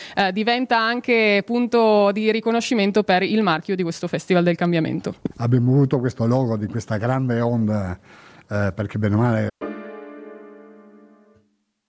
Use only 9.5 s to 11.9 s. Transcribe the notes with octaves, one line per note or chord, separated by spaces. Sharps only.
G#3 A3 D4 D#4 F4 G#4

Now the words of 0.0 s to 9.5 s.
eh, diventa anche punto di riconoscimento riconoscimento per il marchio di questo Festival del Cambiamento. Abbiamo avuto questo logo di questa grande onda eh, perché bene o male